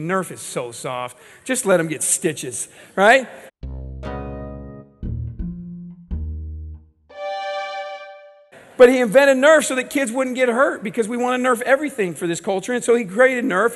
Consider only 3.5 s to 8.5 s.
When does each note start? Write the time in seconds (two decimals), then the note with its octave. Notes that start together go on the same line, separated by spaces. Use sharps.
3.63 C2
4.03 A#2 C#3 G#3 B3 D#5
5.03 D#2 A#2
5.39 F3
6.11 D#2
7.16 D5 G5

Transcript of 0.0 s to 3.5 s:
Nerf is so soft. Just let them get stitches, right?